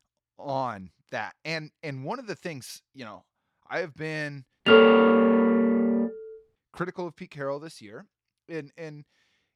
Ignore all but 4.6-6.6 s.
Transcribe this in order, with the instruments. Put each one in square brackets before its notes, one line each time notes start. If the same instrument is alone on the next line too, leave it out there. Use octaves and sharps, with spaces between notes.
[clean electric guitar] G3 A#3 C#5 [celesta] A4 F6 F7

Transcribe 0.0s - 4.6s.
on that. And and one of the things, you know, I have been